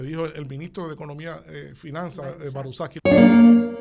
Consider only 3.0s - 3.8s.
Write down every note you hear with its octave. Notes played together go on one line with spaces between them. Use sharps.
C#5
D4
A#3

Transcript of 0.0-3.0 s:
dijo el, ministro de Economía eh, Finanzas, eh,